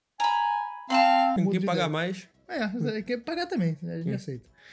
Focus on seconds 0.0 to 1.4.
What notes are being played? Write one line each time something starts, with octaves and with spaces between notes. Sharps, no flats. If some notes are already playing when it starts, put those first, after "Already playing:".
G#5 A#5 B5
C4 F5 A5 B5 C6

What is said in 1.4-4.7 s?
Com mudo quem de paga ideia. mais. É, é que pagar também, a gente aceita.